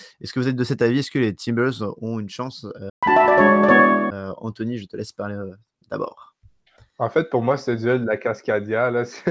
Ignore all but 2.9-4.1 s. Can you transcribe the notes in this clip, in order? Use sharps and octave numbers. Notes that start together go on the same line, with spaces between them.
B5
A3 D4 F#4 A5
E5
D5
G#3 D4 F#4 C#5
D5
B3 E4 C#5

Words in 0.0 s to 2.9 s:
Est-ce que vous êtes de cet avis? Est-ce que les Timbers ont une chance?